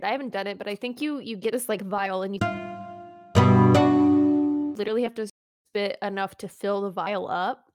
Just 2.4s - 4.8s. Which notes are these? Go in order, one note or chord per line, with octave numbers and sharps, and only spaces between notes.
F4
G2 B2 B3
D4 F#4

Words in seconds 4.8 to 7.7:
literally have to spit enough to fill the vial up.